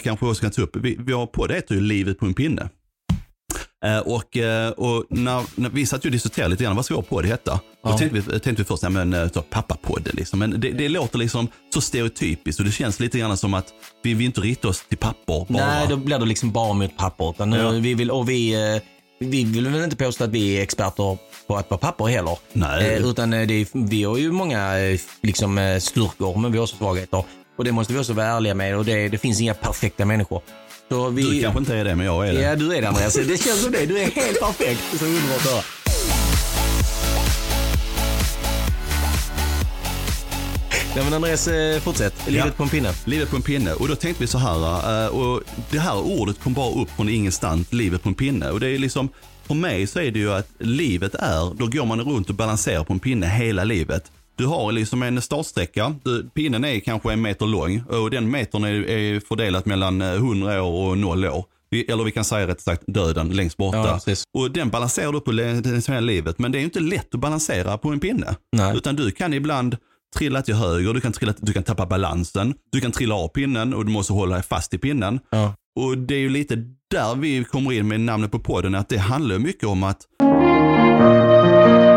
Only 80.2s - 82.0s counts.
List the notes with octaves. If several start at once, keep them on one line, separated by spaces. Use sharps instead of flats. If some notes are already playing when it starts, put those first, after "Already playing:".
Already playing: D#3 A#3 C#4
D#2
F4
D#3
F4
A#3
A#2 D#5
A#2
D#5
F3
D#5
A#3